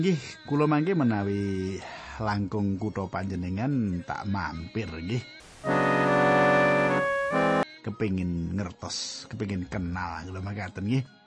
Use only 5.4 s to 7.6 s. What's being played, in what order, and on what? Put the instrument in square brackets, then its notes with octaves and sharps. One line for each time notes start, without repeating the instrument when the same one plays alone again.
[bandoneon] C#3 F#3 B3 D4 [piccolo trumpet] D#5
[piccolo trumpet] D5
C#5
[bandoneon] E3 G#3 C4 [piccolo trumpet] D5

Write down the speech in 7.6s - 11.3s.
Kepingin ngertos kepingin kenal kula mangkaten nggih.